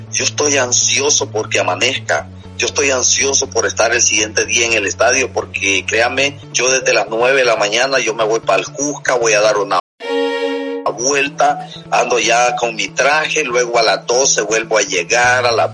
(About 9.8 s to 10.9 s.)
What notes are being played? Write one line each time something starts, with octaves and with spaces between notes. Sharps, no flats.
C#4 A#4